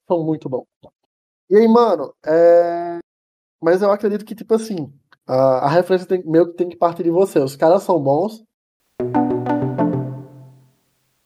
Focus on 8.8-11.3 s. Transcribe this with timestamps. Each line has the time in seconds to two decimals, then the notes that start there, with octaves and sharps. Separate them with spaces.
9.00 B2
9.14 B3 D4
9.30 B2
9.46 B3 D4
9.62 C3
9.78 F3 A3 D4
9.93 C3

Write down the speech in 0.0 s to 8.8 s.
São muito bons. E aí, mano, é... mas eu acredito que, tipo assim, a, a referência tem, meio que tem que partir de você. Os caras são bons,